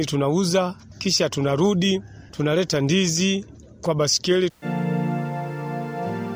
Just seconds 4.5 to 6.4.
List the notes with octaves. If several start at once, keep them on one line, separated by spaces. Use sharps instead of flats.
D3 F3 A#3 F5 A5
A2 G3 A#3 F5 A5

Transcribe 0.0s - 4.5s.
tunauza, kisha tunarudi, tunaleta ndizi kwa baskeli,